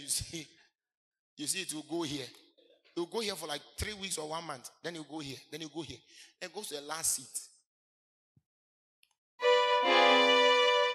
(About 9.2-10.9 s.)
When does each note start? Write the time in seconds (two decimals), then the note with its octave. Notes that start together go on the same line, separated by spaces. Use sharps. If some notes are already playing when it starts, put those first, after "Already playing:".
9.41 B4 D5
9.84 C4 F4 G#4 B4 D5